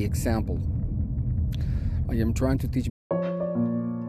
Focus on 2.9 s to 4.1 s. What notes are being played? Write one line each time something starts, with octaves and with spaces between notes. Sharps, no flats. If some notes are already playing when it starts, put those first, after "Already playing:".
F3 C#5
D5
A#2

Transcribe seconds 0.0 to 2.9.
example. I am trying to teach